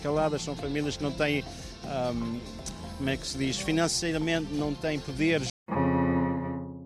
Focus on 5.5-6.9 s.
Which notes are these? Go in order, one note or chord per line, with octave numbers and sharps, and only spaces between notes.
F2 C#3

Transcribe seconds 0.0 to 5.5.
caladas, são famílias que não têm. Um, como é que se diz, financeiramente não têm poderes